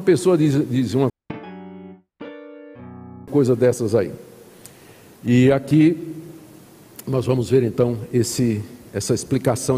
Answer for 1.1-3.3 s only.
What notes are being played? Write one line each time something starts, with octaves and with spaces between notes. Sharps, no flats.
E3 A3 D4 D#4 F4 A4
F#2 F#3 G3 D4 F#4 G#5
D4 A#4 B4 C#5 D5
F#2 B2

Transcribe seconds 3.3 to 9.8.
coisa dessas aí? E aqui nós vamos ver então esse essa explicação